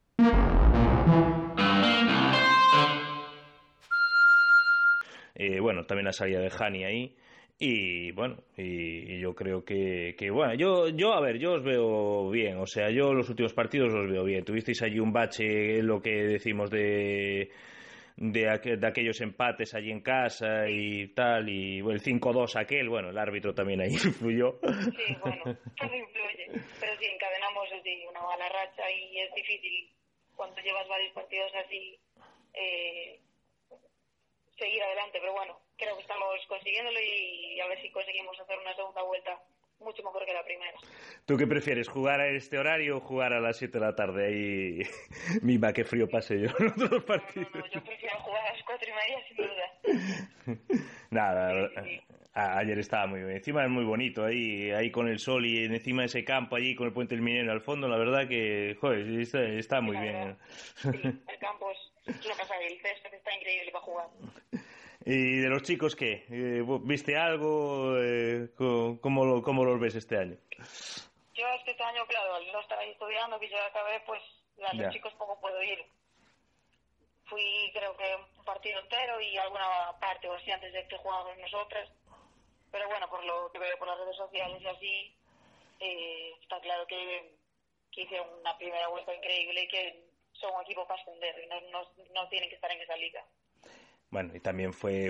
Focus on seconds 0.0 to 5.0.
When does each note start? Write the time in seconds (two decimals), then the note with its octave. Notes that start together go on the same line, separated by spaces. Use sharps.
0.19 A#3
0.33 F#1
0.47 E1
0.60 A1
0.74 A#2
0.87 C2
1.07 E3
1.59 G2
1.83 A#3
2.08 C2
2.33 C5
2.73 D3
3.91 F6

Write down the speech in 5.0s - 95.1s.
Eh, bueno, también la salida de Hani ahí, y bueno, y, yo creo que, que, bueno, yo, yo, a ver, yo os veo bien, o sea, yo los últimos partidos los veo bien, tuvisteis allí un bache, lo que decimos de de, aqu- de aquellos empates allí en casa y tal, y el 5-2 aquel, bueno, el árbitro también ahí influyó. Sí, bueno, todo influye. Pero sí, encadenamos así una mala racha y es difícil cuando llevas varios partidos así eh, seguir adelante, pero bueno, creo que estamos consiguiéndolo y a ver si conseguimos hacer una segunda vuelta mucho mejor que la primera. ¿Tú qué prefieres, jugar a este horario o jugar a las 7 de la tarde? Ahí, mima, qué frío pase yo en otros partidos. No, no, yo prefiero jugar a las 4 y media sin duda. Nada, ayer estaba muy bien. Encima es muy bonito ahí, ahí con el sol y encima de ese campo allí con el puente del minero al fondo, la verdad que, joder, está, muy bien. Sí, el campo es lo que sabe, el césped está increíble para jugar. ¿Y de los chicos qué? Eh, ¿Viste algo? Eh, ¿cómo, ¿Cómo los ves este año? Yo este año, claro, al no estar ahí estudiando, que yo acabé, pues a los chicos poco puedo ir. Fui, creo que, un partido entero y alguna parte o así antes de que jugábamos nosotras. Pero bueno, por lo que veo por las redes sociales y así, eh, está claro que, que hicieron una primera vuelta increíble y que son un equipo para ascender y no, no, no tienen que estar en esa liga. Bueno, y también fue